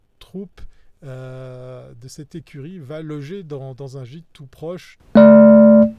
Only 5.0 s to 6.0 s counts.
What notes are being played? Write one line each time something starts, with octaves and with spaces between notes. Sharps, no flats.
A3 D5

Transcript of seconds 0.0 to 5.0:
troupe euh, de cette écurie va loger dans, un gîte tout proche.